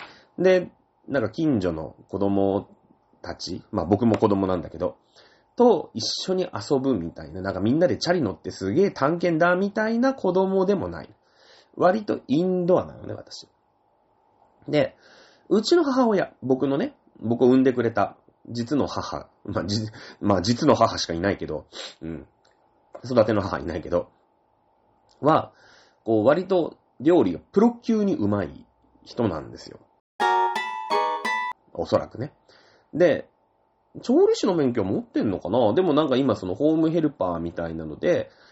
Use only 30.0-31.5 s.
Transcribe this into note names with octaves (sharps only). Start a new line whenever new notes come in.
F#4 A#4 D5 G#5 A#5
A5 B5
D#4 G#4 B4 D5 C#6
A5 B5